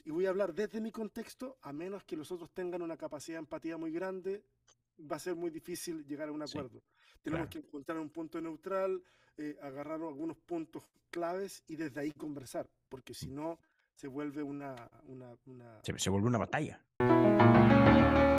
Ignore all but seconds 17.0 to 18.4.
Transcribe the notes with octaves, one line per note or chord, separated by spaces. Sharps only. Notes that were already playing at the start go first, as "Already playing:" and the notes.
Already playing: B2
E4
G#3
A#2
C#2
C#4
D#2
D#2
C#4